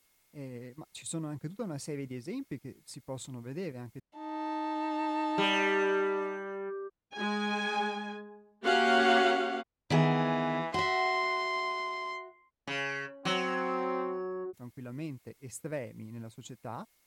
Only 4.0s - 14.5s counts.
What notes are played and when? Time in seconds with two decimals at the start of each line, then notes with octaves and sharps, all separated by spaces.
4.18 D#4 A5
5.38 G3
7.15 G#3 G#5
8.64 A#3 C#4 F#4 G4 F5 F#5
9.90 D#3 E3 B3 G#4
10.74 F#4 E5 C6
12.67 C#3
13.25 F#3 C4